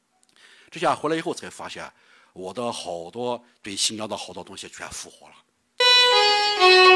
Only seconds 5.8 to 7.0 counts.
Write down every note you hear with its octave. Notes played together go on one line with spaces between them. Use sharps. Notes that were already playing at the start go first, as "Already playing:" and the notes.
Already playing: B4
G#4
F#4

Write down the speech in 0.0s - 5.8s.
这下回来以后才发现，我的好多对新疆的好多东西全复活了。